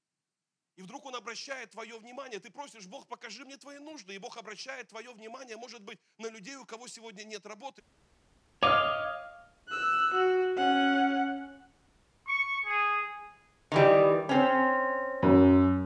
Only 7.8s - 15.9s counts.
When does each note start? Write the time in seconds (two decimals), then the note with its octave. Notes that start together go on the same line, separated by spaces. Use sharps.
8.63 C#5 D#5 F5 D6 F6
9.69 E6 F#6
10.14 F#4
10.57 C#4 F#5
12.27 C#6
12.65 G#4
13.72 D#3 E3 G3
14.29 C4 C#4
15.23 F#2